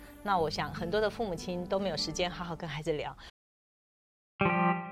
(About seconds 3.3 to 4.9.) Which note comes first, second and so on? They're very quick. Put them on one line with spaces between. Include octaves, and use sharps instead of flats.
G3 F3 G4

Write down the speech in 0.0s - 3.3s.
那我想很多的父母亲都没有时间好好跟孩子聊，